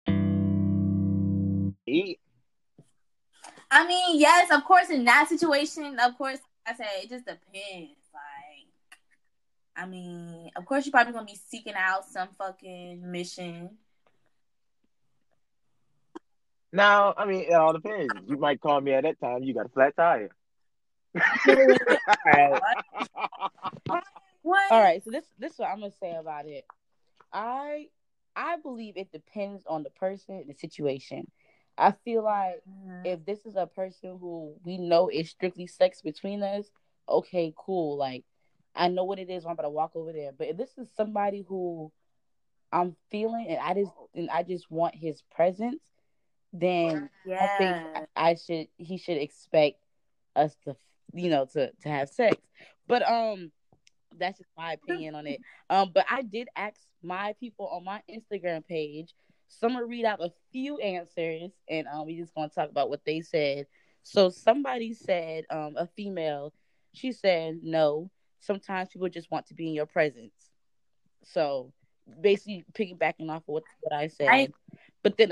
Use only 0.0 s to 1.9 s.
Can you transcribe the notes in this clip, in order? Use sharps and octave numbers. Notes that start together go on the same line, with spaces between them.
G2 E3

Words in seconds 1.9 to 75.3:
eat. I mean, yes, of course, in that situation, of course, I said it just depends. Like, I mean, of course, you're probably gonna be seeking out some fucking mission. Now, I mean, it all depends. You might call me at that time. You got a flat tire. What? All right, so this this is what I'm gonna say about it. I I believe it depends on the person and the situation. I feel like Mhm. if this is a person who we know is strictly sex between us, okay, cool. Like I know what it is. I'm about to walk over there. But if this is somebody who I'm feeling and I just and I just want his presence, then I think Yeah. I should he should expect us to you know to to have sex. But um that's just my opinion on it. Um but I did ask my people on my Instagram page. So I'm gonna read out a few answers and um we just gonna talk about what they said. So somebody said, um, a female, she said no. Sometimes people just want to be in your presence. So basically piggybacking off of what, what I said. I- but then